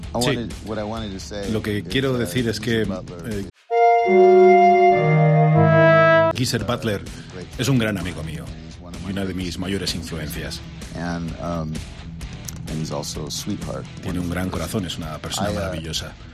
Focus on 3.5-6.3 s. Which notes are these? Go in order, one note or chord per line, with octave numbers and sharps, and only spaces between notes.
A#4 F5
G3 F#4
D#3 D5
G#2 E4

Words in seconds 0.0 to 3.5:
Sí. wanted, what I wanted to say Lo que is, quiero decir es que eh, is,